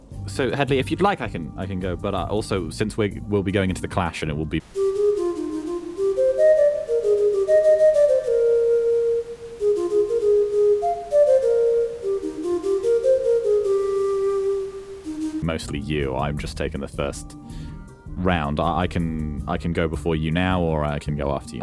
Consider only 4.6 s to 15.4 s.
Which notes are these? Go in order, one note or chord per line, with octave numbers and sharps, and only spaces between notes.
G4
G#4
F4
D#4
D#4
F4
G4
C5
D#5
D5
A#4
G#4
G#4
G4
D#5
D#5
D#5
D5
C5
C5
A#4
G#4
F4
G#4
A#4
G#4
G#4
F5
D5
C5
A#4
G4
D#4
F4
G4
A#4
C5
A#4
G#4
G4
D#4
D#4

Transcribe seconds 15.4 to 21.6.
mostly you, I'm just taking the first round. I, I can I can go before you now, or I can go after you.